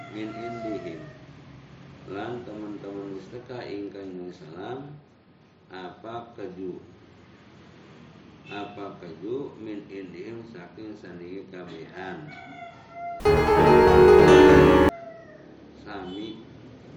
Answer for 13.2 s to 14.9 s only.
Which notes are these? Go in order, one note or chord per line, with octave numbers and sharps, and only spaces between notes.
D#2 G#4
G#4
A4
D#3 F#3 A#3
G#4
D#2 F#4
G#4
D#3 F#3 A#3
D4
D#2 C#4